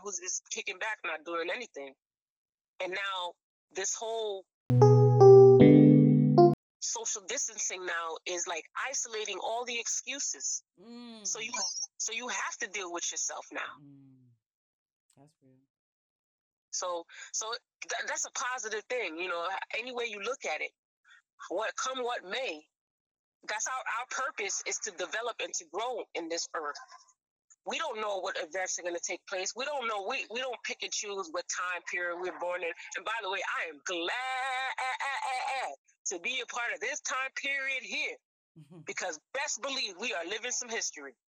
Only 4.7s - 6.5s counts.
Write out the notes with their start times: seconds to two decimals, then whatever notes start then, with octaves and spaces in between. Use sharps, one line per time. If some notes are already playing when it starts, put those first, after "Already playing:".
Already playing: B2 B3
4.82 G#4
5.20 G4
5.60 D3 G#3 B3
6.38 F4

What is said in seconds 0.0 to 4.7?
who's just kicking back, not doing anything. And now this whole